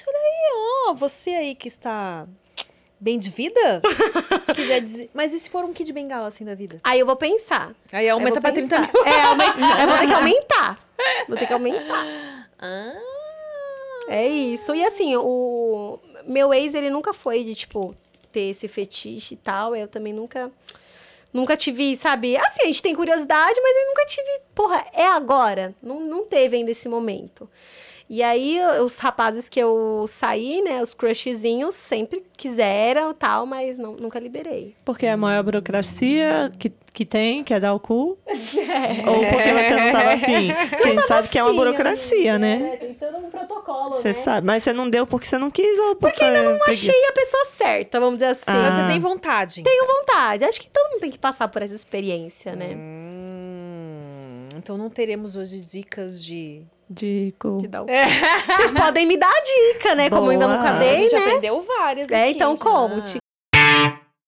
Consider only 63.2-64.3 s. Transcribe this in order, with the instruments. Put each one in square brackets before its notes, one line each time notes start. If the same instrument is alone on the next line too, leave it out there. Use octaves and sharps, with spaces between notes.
[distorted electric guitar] D3